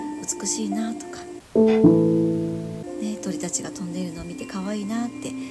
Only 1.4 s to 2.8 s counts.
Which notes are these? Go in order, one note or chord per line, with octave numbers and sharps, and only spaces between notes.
A3
E3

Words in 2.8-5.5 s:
ね、鳥たちが飛んでいるのを見て可愛いなって